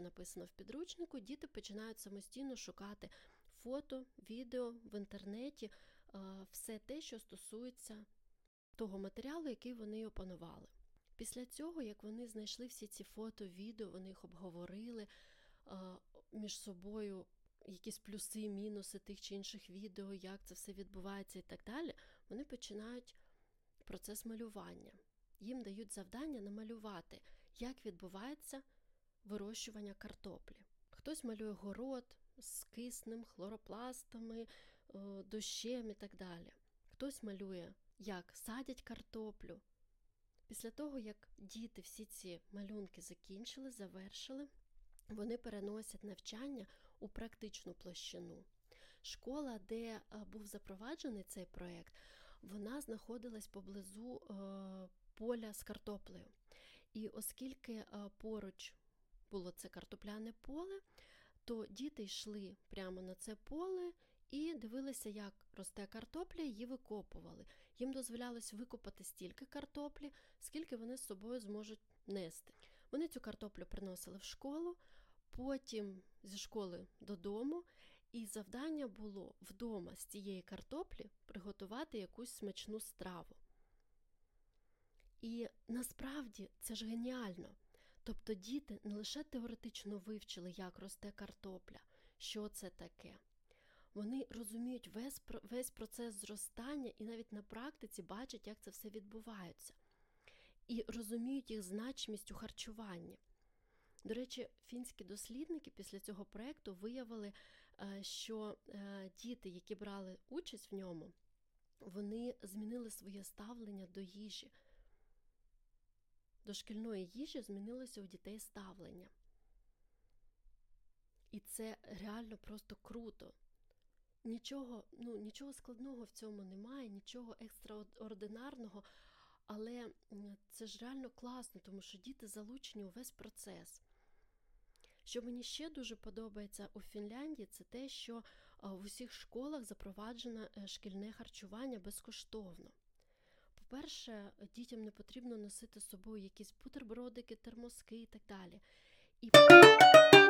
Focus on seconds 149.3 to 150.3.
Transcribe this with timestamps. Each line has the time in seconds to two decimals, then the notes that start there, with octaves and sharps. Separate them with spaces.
149.34 D5
149.50 F4
149.62 A4
149.80 F#5
149.94 D#5
150.13 G4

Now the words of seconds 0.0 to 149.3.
написано в підручнику, діти починають самостійно шукати фото, відео в інтернеті, все те, що стосується того матеріалу, який вони опанували. Після цього, як вони знайшли всі ці фото, відео, вони їх обговорили між собою. Якісь плюси, мінуси тих чи інших відео, як це все відбувається і так далі, вони починають процес малювання. Їм дають завдання намалювати, як відбувається вирощування картоплі. Хтось малює город з киснем, хлоропластами, дощем і так далі. Хтось малює, як садять картоплю. Після того, як діти всі ці малюнки закінчили, завершили, вони переносять навчання у практичну площину. Школа, де був запроваджений цей проєкт, вона знаходилась поблизу поля з картоплею. І оскільки поруч було це картопляне поле, то діти йшли прямо на це поле і дивилися, як росте картопля, її викопували. Їм дозволялось викопати стільки картоплі, скільки вони з собою зможуть нести. Вони цю картоплю приносили в школу, потім зі школи додому, і завдання було вдома з цієї картоплі приготувати якусь смачну страву. І насправді це ж геніально. Тобто діти не лише теоретично вивчили, як росте картопля, що це таке. Вони розуміють весь весь процес зростання і навіть на практиці бачать, як це все відбувається, і розуміють їх значимість у харчуванні. До речі, фінські дослідники після цього проєкту виявили, е, що е, діти, які брали участь в ньому, вони змінили своє ставлення до їжі. До шкільної їжі змінилося у дітей ставлення. І це реально просто круто. Нічого ну, нічого складного в цьому немає, нічого екстраординарного, але це ж реально класно, тому що діти залучені у весь процес. Що мені ще дуже подобається у Фінляндії, це те, що в усіх школах запроваджено е, шкільне харчування безкоштовно. По-перше, дітям не потрібно носити з собою якісь бутербродики, термоски і так далі. І